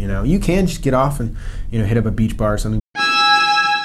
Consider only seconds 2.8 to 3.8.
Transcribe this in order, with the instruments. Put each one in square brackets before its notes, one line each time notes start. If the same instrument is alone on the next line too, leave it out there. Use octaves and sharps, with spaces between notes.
[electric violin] G#5 E6